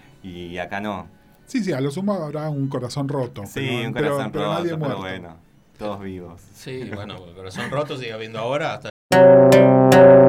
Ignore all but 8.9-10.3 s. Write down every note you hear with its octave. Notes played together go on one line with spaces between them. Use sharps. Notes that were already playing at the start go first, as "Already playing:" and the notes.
C3 F#3
G3
F#3